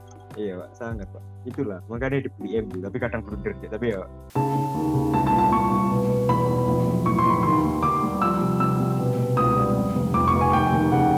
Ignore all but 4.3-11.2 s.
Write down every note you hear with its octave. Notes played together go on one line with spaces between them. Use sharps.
C#3 A5
C#3
D#2
C#3
C2 A5
A5
A#2
A5
C2 C#6
C2
B2
B2
E2 B5
B2
A#1
F#3
A2 C#6
C6
A#1 B5
D#2 C6
D#3
D#2 D6
G3
F3 E6
C3
C3 E6
C3
B2
B2
C#2 D#6
G3
F1
F1
F2 D6
C#6
F1
G#5
D#2 G5
D#2
C#3 F#5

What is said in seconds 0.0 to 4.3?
Iya pak, sangat pak. Itulah makanya dibeli MU, tapi kadang blunder ya. Tapi ya,